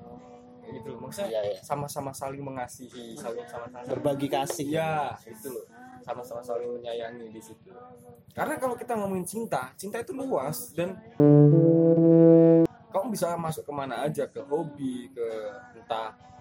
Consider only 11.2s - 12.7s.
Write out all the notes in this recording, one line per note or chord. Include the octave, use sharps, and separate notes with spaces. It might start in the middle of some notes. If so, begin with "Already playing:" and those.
Already playing: D3
E3
E3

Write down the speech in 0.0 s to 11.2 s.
Gitu loh. Maksudnya Iya, iya. sama-sama saling mengasihi, saling sama-sama Berbagi kasih. Iya, itu loh. Sama-sama saling menyayangi di situ. Karena kalau kita ngomongin cinta, cinta itu luas dan